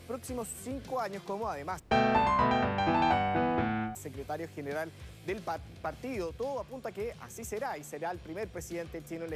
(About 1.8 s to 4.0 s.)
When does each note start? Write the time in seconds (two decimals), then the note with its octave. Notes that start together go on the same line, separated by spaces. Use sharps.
1.91 B2 A3 G5
2.15 C2 A5
2.27 C6
2.39 B2 A3 B5
2.51 G5
2.62 G2
2.78 G5
2.87 E3 B3
2.94 A5
3.02 G5
3.10 G2 F#5
3.35 E3 B3
3.58 A2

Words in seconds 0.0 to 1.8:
próximos cinco años como además